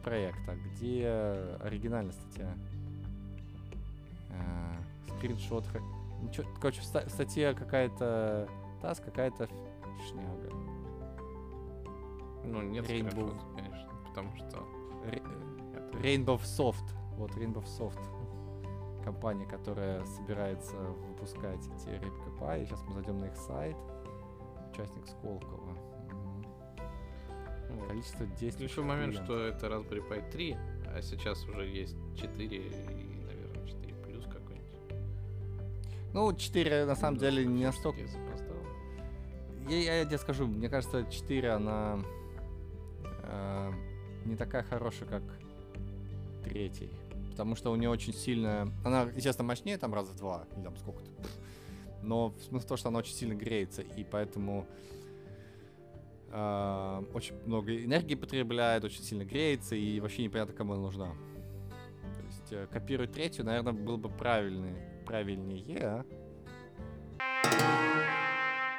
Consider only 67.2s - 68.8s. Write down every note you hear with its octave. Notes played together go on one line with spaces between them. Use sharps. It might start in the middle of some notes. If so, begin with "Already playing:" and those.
Already playing: C4
D#3 C#4
E3
D#3
C4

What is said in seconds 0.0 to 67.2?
проекта? Где оригинальная статья? А, скриншот. Ничего, короче, в, статье какая-то таз, какая-то шняга. Ну, нет скриншота, конечно, потому что... Это- Rainbow Soft. Вот Rainbow Soft. Компания, которая собирается выпускать эти репка пай. Сейчас мы зайдем на их сайт. Участник Сколково. Вот. Количество действий. Ключевой момент, что это Raspberry Pi 3, а сейчас уже есть 4 и, наверное, 4 плюс какой-нибудь. Ну, 4 на самом Ну, деле не настолько. запоздал. Я, я тебе скажу, мне кажется, 4 она э, не такая хорошая, как третий. Потому что у нее очень сильная... Она, естественно, мощнее там раза в два, или там сколько-то. Но смысл в том, что она очень сильно греется, и поэтому э, очень много энергии потребляет, очень сильно греется, и вообще непонятно, кому она нужна. То есть э, копировать третью, наверное, было бы правильный, правильнее.